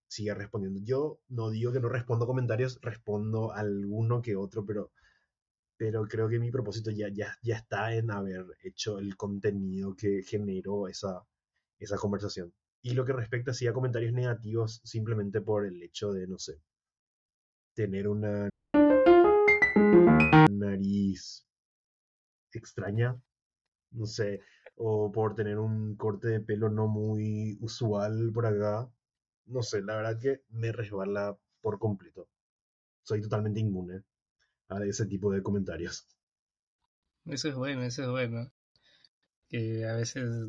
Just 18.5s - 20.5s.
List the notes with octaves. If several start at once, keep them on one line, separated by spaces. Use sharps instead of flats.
D4
C5
F4
G#4
C7
B6
G#3
F3
D#2
D#7
D#3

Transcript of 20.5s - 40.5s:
nariz extraña, no sé, o por tener un corte de pelo no muy usual por acá, no sé, la verdad que me resbala por completo. Soy totalmente inmune a ese tipo de comentarios. Eso es bueno, eso es bueno. Que a veces